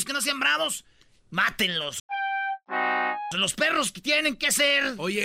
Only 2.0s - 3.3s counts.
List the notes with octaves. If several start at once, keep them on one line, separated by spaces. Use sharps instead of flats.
G5
G3 C4 D#4 F#4 G#5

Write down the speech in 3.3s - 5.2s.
Los perros que tienen que ser Oye,